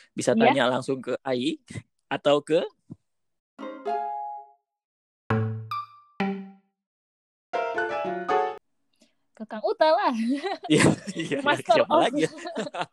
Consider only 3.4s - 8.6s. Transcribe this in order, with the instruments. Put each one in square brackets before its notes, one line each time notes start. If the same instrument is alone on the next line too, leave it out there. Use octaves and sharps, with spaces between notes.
[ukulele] C#4 D#4 C5
G#4 F5 G#5
[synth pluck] A2
D6
G3
[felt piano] A#4 C5 E5 F5
F4 A4 F#6
D5 E5 G#5
F#3 F4
F#4 G#4 A4 C#5 F#5 D#6